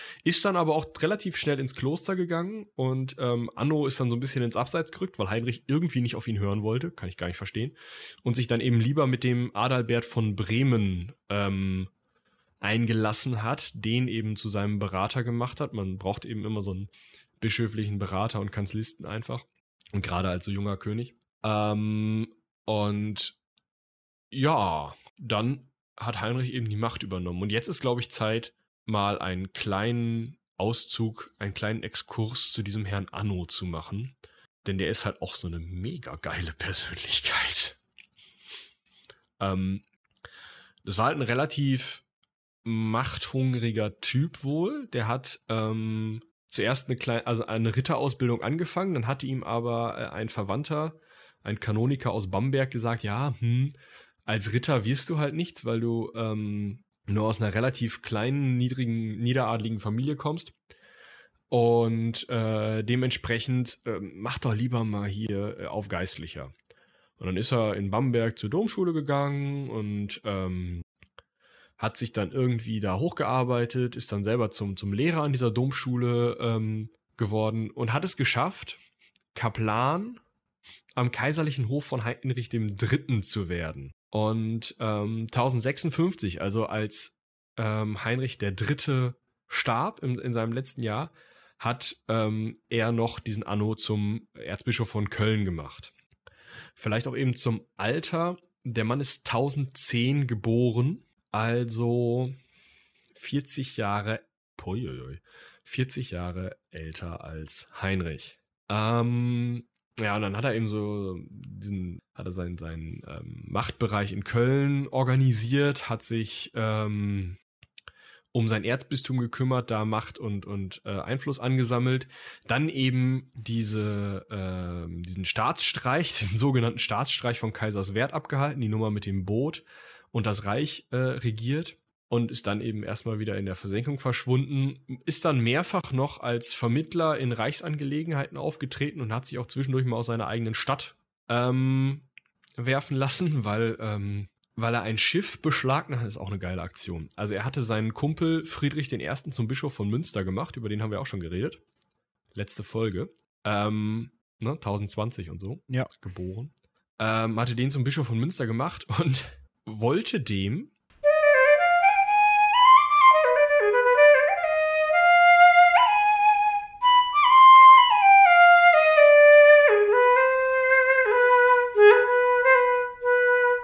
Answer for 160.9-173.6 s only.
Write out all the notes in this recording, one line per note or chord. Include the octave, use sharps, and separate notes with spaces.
D5
D#5
D5
C5
D5
F5
G5
G#5
G5
G#5
B5
C6
D6
D6
C6
D#5
B4
D5
D5
G#4
B4
B4
D5
C5
D5
G5
F5
D#5
F5
B5
G#5
B5
D6
B5
C6
B5
G#5
G5
F5
D#5
D5
G#4
G#4
B4
C5
G#4
B4
G#4
B4
B4
C5
B4
B4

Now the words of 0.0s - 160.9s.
Ist dann aber auch relativ schnell ins Kloster gegangen und ähm, Anno ist dann so ein bisschen ins Abseits gerückt, weil Heinrich irgendwie nicht auf ihn hören wollte, kann ich gar nicht verstehen. Und sich dann eben lieber mit dem Adalbert von Bremen ähm, eingelassen hat, den eben zu seinem Berater gemacht hat. Man braucht eben immer so einen bischöflichen Berater und Kanzlisten einfach. Und gerade als so junger König. Ähm, und ja, dann hat Heinrich eben die Macht übernommen. Und jetzt ist, glaube ich, Zeit, mal einen kleinen Auszug, einen kleinen Exkurs zu diesem Herrn Anno zu machen. Denn der ist halt auch so eine mega geile Persönlichkeit. Ähm, das war halt ein relativ machthungriger Typ wohl. Der hat ähm, zuerst eine kleine, also eine Ritterausbildung angefangen, dann hatte ihm aber äh, ein Verwandter, ein Kanoniker aus Bamberg gesagt, ja, hm, als Ritter wirst du halt nichts, weil du ähm, nur aus einer relativ kleinen, niedrigen, niederadligen Familie kommst. Und äh, dementsprechend äh, mach doch lieber mal hier äh, auf Geistlicher. Und dann ist er in Bamberg zur Domschule gegangen und ähm, hat sich dann irgendwie da hochgearbeitet, ist dann selber zum, zum Lehrer an dieser Domschule ähm, geworden und hat es geschafft, Kaplan am kaiserlichen Hof von Heinrich III. zu werden. Und ähm, 1056, also als ähm, Heinrich III. starb im, in seinem letzten Jahr, hat ähm, er noch diesen Anno zum Erzbischof von Köln gemacht. Vielleicht auch eben zum Alter. Der Mann ist 1010 geboren also 40 Jahre, poioi, 40 Jahre älter als Heinrich. Ähm, ja, und dann hat er eben so diesen, hat er seinen, seinen ähm, Machtbereich in Köln organisiert, hat sich ähm, um sein Erzbistum gekümmert, da Macht und, und äh, Einfluss angesammelt. Dann eben diese, äh, diesen Staatsstreich, diesen sogenannten Staatsstreich von Kaiserswerth abgehalten, die Nummer mit dem Boot und das Reich äh, regiert und ist dann eben erstmal wieder in der Versenkung verschwunden, ist dann mehrfach noch als Vermittler in Reichsangelegenheiten aufgetreten und hat sich auch zwischendurch mal aus seiner eigenen Stadt ähm, werfen lassen, weil ähm, weil er ein Schiff beschlagnahmt hat, ist auch eine geile Aktion. Also er hatte seinen Kumpel Friedrich I. zum Bischof von Münster gemacht, über den haben wir auch schon geredet. Letzte Folge. Ähm, ne, 1020 und so. Ja. Geboren. Ähm, hatte den zum Bischof von Münster gemacht und wollte dem,